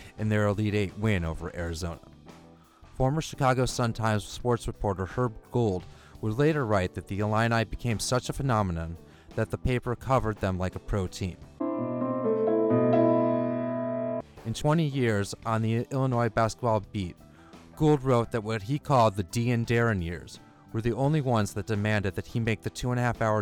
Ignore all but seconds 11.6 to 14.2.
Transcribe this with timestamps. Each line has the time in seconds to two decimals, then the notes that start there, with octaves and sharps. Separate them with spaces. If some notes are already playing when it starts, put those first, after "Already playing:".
Already playing: C4 D4 E4
11.78 B2
12.01 C4
12.24 A3
12.47 E4
12.70 B2
12.93 E4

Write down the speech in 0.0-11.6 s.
in their Elite Eight win over Arizona. Former Chicago Sun-Times sports reporter Herb Gould would later write that the Illini became such a phenomenon that the paper covered them like a pro team.